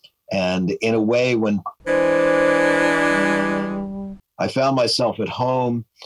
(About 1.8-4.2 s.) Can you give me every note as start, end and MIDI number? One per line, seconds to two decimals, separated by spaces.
1.86 3.92 52
1.86 3.92 56
1.86 3.92 62
1.86 2.87 72
3.10 4.12 55